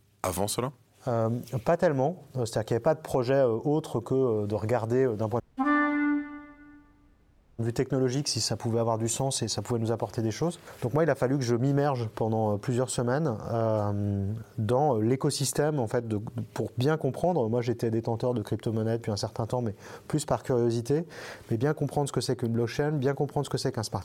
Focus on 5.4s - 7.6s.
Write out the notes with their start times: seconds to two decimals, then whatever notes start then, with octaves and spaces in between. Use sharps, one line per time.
5.58 C4
5.64 D4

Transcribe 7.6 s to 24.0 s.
de vue technologique si ça pouvait avoir du sens et ça pouvait nous apporter des choses. Donc moi, il a fallu que je m'immerge pendant plusieurs semaines dans l'écosystème en fait pour bien comprendre. Moi, j'étais détenteur de crypto-monnaies depuis un certain temps, mais plus par curiosité. Mais bien comprendre ce que c'est qu'une blockchain, bien comprendre ce que c'est qu'un smart